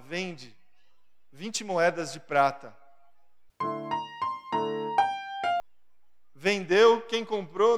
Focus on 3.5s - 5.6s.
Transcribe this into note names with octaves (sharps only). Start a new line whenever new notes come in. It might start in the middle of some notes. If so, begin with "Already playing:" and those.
D3 A3 E4 C6
A#5
C6
D3 A3 E4 A#5
G5
F5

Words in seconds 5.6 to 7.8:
Vendeu, quem comprou